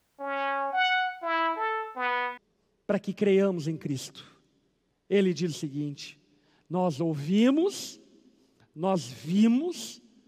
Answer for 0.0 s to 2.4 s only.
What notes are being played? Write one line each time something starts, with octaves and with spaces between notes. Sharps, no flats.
C#4
F#5
E4
A4
B3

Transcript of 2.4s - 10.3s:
para que creiamos em Cristo. Ele diz o seguinte: nós ouvimos, nós vimos,